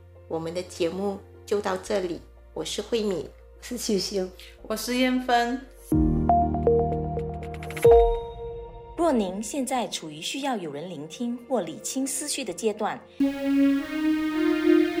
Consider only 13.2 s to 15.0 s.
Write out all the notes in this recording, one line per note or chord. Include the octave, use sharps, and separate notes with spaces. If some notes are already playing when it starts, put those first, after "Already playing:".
Already playing: C#4
D#4
F4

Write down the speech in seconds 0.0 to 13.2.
我们的节目就到这里，我是慧敏，我是秀秀，我是燕芬。若您现在处于需要有人聆听或理清思绪的阶段，